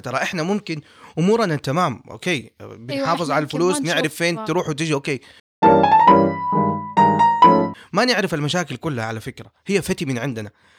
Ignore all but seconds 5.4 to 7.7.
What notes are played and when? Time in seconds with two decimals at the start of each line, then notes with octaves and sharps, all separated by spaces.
5.62 G2 E3 G3 A#3 C#4 A5
5.83 G#5
5.92 A5
5.99 A#5
6.07 G2 E3 G3 A#3 C#4 B5
6.52 G2 D#3 G#3
6.97 G2 D#3 G#3 A#5
7.19 A#5
7.42 G#2 F3 A3 C#4 B5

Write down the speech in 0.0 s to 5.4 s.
ترى إحنا ممكن أمورنا تمام okay. بنحافظ إحنا على الفلوس نعرف فين تروح وتجي okay.